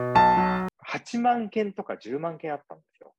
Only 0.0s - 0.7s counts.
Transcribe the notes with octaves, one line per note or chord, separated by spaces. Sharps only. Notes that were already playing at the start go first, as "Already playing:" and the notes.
Already playing: B2
B1 A5
F#3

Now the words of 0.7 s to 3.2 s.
8万件とか10万件あったんですよ。